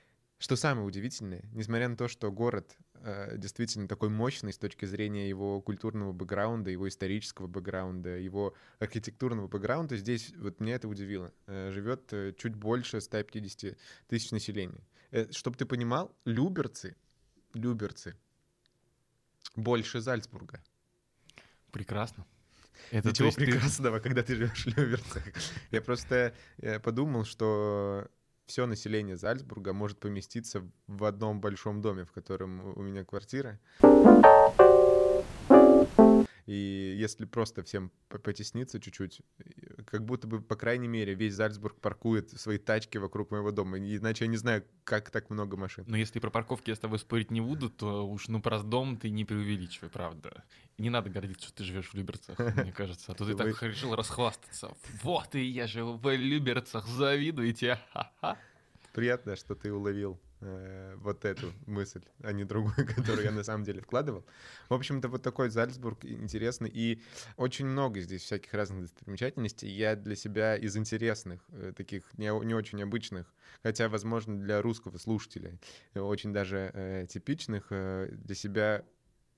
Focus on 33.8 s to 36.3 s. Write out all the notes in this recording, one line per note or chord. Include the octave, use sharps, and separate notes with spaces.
C4 D4 G4 G#4 A#4
G#3 A3 B3 D4 F4
A4 C#5 D#5 G5 A5 A#5
F#4 G4 C5 D5
C4 C#4 E4 F#4 G#4 D5
A3 C4 G4